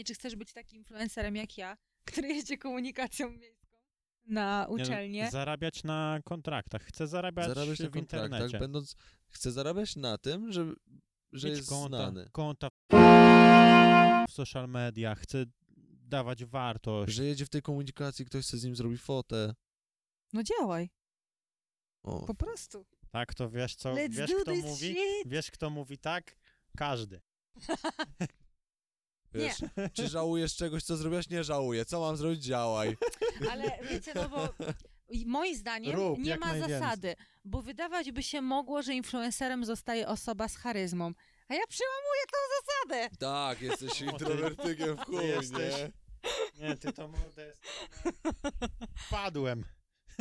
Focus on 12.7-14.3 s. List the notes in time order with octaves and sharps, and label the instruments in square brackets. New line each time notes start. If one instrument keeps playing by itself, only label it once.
[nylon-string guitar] F3 G#3 [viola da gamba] A#3 [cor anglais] F4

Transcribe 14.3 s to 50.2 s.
w social media, chcę dawać wartość. Że jedzie w tej komunikacji, ktoś chce z nim zrobi fotę. No działaj. O. Po prostu. Tak, to wiesz co, Let's wiesz kto mówi? Shit. Wiesz kto mówi tak? Każdy. Wiesz, czy żałujesz czegoś, co zrobiłaś? Nie żałuję. Co mam zrobić? Działaj. Ale wiecie, no bo moim zdaniem Rób, nie ma zasady, bo wydawać by się mogło, że influencerem zostaje osoba z charyzmą. A ja przełamuję tą zasadę. Tak, jesteś introwertykiem w chuj, jesteś... nie? Nie, ty to mordę jest... Padłem.